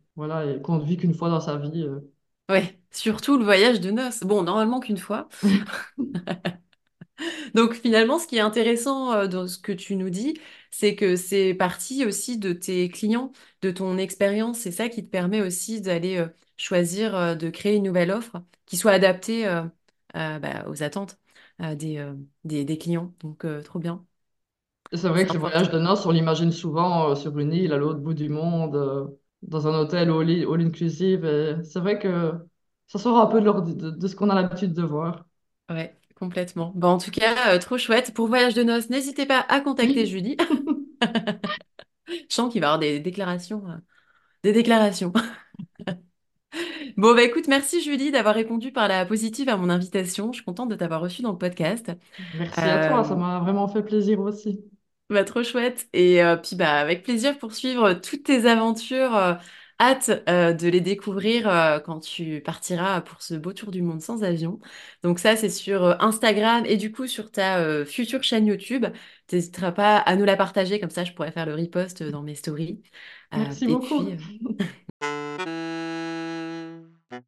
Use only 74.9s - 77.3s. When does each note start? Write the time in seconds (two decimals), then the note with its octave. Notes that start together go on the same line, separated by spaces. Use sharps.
75.02 D3
75.38 F#3
75.46 E3
77.12 B2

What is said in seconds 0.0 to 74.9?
voilà, et qu'on ne vit qu'une fois dans sa vie. Ouais, surtout le voyage de noces. Bon, normalement qu'une fois. Donc finalement, ce qui est intéressant euh, dans ce que tu nous dis, c'est que c'est parti aussi de tes clients, de ton expérience. C'est ça qui te permet aussi d'aller euh, choisir euh, de créer une nouvelle offre qui soit adaptée euh, euh, bah, aux attentes euh, des, des, des clients. Donc trop bien, C'est vrai que le voyage important. de noces, on l'imagine souvent sur une île à l'autre bout du monde, dans un hôtel all, all inclusive. Et c'est vrai que ça sort un peu de, de ce qu'on a l'habitude de voir. Ouais, complètement. Bon, en tout cas, euh, trop chouette. Pour voyage de noces, n'hésitez pas à contacter Julie. Je sens qu'il va y avoir des déclarations, euh, des déclarations. Bon, bah écoute, merci Julie d'avoir répondu par la positive à mon invitation. Je suis contente de t'avoir reçue dans le podcast. Merci à toi, ça Euh, m'a vraiment fait plaisir aussi. bah, trop chouette. Et puis, bah, avec plaisir pour suivre toutes tes aventures. Hâte euh, de les découvrir euh, quand tu partiras pour ce beau tour du monde sans avion. Donc ça, c'est sur euh, Instagram et du coup sur ta euh, future chaîne YouTube. T'hésiteras pas à nous la partager, comme ça je pourrais faire le repost dans mes stories. Merci et beaucoup. puis, euh,